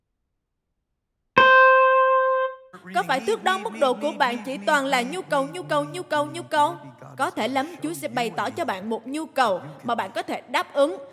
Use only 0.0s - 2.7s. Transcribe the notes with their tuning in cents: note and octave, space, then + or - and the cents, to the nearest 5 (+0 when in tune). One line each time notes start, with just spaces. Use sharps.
C5 +0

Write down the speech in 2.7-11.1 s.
Có phải thước đo mức độ của bạn chỉ toàn là nhu cầu, nhu cầu, nhu cầu, nhu cầu? Có thể lắm Chúa sẽ bày tỏ cho bạn một nhu cầu mà bạn có thể đáp ứng